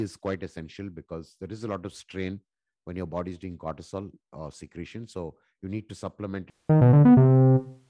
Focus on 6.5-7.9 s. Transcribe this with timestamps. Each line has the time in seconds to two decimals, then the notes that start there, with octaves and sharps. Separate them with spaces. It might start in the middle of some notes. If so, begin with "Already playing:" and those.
6.69 D#3
6.81 B2
6.93 D3
7.05 B3
7.17 C3